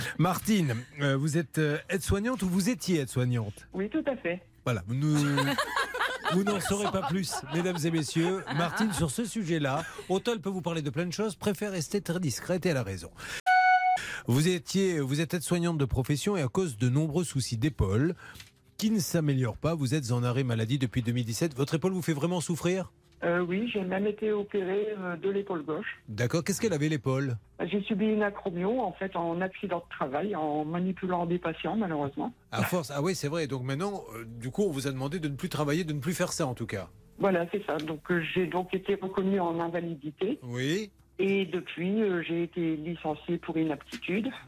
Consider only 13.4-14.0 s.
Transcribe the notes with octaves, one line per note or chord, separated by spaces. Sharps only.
F#5